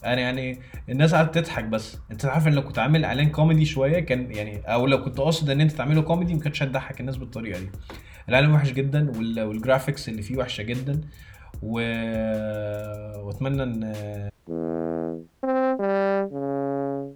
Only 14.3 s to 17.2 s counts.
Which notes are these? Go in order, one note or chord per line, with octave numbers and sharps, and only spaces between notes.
E2
C4
G3
C#3